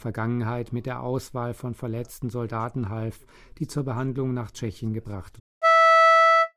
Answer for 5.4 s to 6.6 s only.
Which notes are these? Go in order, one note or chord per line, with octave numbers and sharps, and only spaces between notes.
E5